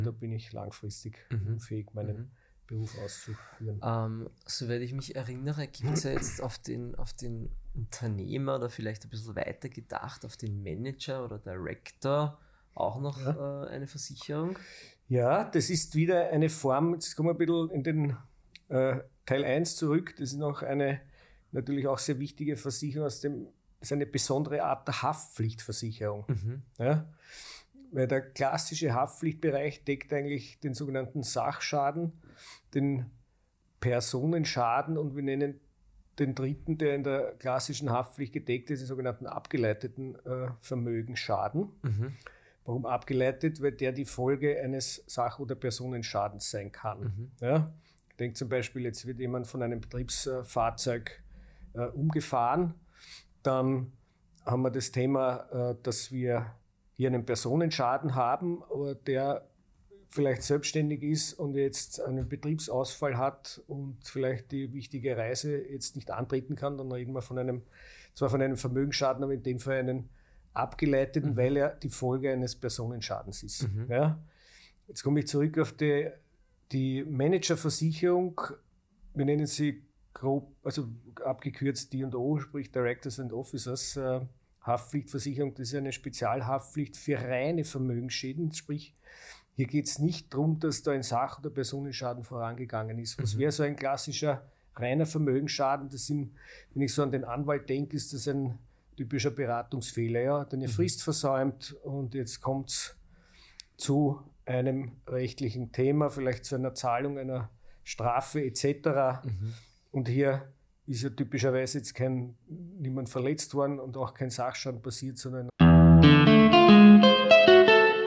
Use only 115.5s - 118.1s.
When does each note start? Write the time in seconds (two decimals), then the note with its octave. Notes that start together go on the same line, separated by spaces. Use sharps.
115.61 E2
116.03 D3
116.27 A3
116.53 F4
116.69 G#3
117.03 C5
117.31 E5
117.48 F#4
117.68 A4